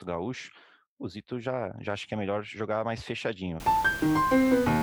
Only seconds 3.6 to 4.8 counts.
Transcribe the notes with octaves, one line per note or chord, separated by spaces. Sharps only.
A5
G6
D#3
C6
C4
B3
D#2